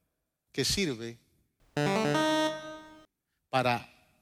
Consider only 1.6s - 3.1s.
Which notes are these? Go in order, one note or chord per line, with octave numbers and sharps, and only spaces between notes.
D3
G3
A3
D3
D#4